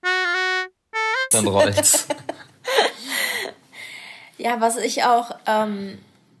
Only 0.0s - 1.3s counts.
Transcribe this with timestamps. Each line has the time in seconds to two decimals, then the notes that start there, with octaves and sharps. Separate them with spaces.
0.05 F#4
0.25 F4
0.34 F#4
0.94 A4
1.16 C5